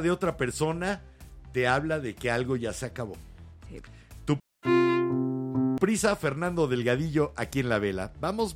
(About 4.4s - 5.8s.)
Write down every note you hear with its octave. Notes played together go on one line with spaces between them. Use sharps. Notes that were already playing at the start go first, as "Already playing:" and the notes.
C3 F4
C3
C3